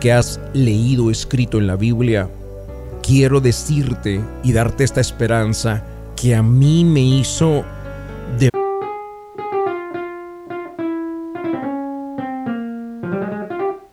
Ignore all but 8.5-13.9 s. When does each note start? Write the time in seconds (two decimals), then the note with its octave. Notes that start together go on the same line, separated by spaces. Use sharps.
8.54 G4
8.82 G#4
9.38 G#4
9.52 G4
9.66 F4
9.94 F4
10.50 F4
10.79 E4
11.35 F4
11.44 E4
11.53 C4
11.62 C#4
12.18 C4
12.46 A#3
13.03 F3
13.12 G3
13.22 G#3
13.32 G#3
13.50 F4
13.59 G4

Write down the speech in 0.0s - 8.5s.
que has leído escrito en la Biblia, quiero decirte y darte esta esperanza que a mí me hizo de